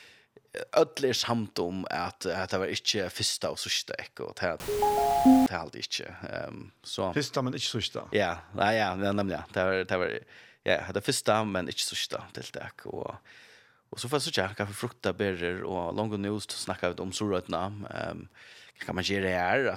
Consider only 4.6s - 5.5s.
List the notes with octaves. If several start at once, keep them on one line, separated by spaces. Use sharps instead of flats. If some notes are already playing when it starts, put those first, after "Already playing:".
G#4
G#5
F5
G#5
C4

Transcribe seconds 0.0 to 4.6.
öll är samt om att at det var inte första och sørste ek og det